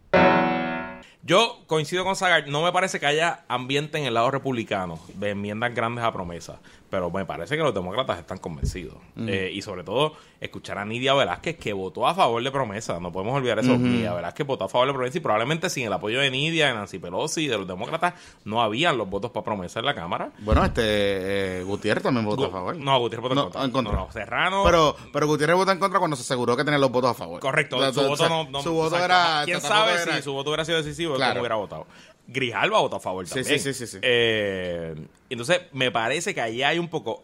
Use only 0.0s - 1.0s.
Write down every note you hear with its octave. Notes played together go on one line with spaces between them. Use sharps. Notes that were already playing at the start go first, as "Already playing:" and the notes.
E2 F#3